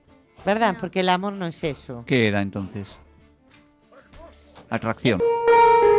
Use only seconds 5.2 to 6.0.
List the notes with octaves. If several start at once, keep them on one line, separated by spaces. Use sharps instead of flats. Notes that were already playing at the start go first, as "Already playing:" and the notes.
Already playing: A#4
A#4
A4
G#4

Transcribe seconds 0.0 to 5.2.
¿Verdad? Porque el amor no es eso. ¿Qué era entonces? Atracción.